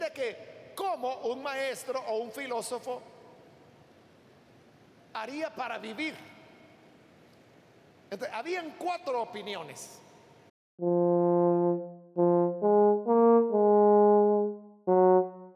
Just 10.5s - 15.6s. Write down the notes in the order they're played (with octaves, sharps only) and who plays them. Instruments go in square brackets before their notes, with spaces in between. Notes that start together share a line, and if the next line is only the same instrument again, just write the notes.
[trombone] F3
F3
G#3
A#3
G#3
F#3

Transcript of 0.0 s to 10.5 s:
de que, ¿cómo un maestro o un filósofo haría para vivir? habían cuatro opiniones.